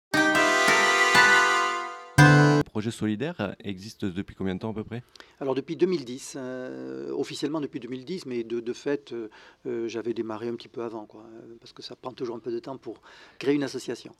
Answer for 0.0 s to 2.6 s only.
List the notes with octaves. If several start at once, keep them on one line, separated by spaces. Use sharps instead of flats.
D#4 G4 G5
B3 F4 G4 E5
A4 A#4
B4 A5
D3 E3 B3 C5